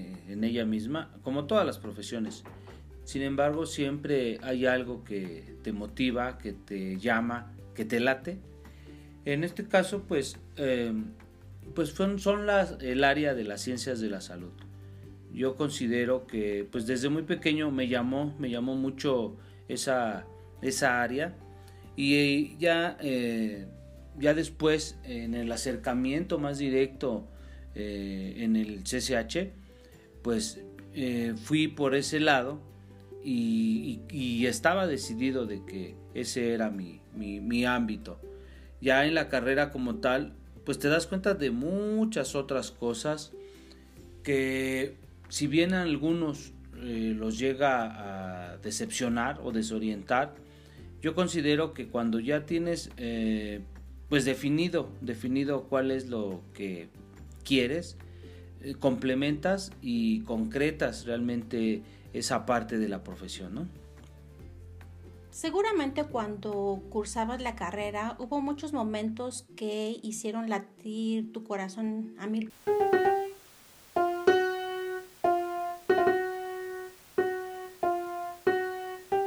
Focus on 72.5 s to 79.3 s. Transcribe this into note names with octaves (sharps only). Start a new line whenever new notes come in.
G#4
G4
F#4
G4
F4
F#4
F4
F#4
F4
F#4
F#4
F4
F#4
G4